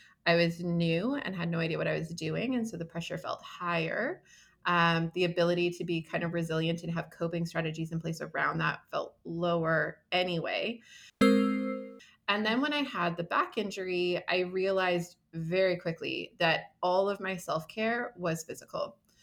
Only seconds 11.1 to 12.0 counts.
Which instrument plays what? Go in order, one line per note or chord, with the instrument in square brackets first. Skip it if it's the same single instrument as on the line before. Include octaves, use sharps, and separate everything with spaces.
[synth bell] G#3 C4 A#4 C5 E6 C7